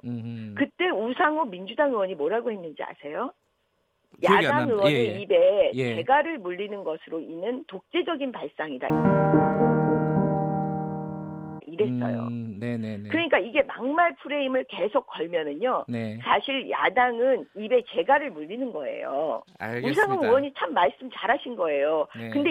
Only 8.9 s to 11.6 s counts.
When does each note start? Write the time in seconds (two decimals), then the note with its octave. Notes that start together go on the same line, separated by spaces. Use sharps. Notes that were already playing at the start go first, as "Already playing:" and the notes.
Already playing: D#3 A#3
9.05 G3
9.34 D#3
9.60 A#3
9.88 D#3
10.16 G3